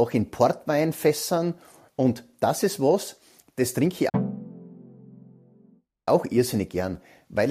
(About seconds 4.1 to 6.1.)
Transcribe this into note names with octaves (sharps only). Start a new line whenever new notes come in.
C3 F3 G3 A3 B3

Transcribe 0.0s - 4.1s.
auch in Portweinfässern und das ist was, das trinke ich